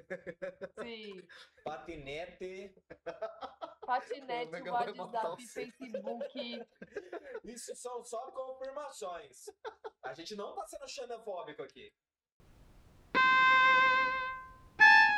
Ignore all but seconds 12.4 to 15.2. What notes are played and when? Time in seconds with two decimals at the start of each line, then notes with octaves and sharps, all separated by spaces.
13.15 C5
14.81 G#5 A5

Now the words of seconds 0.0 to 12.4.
Sim. patinete. Patinete, O WhatsApp. Facebook. Isso são só confirmações. A gente não tá sendo xenofóbico aqui.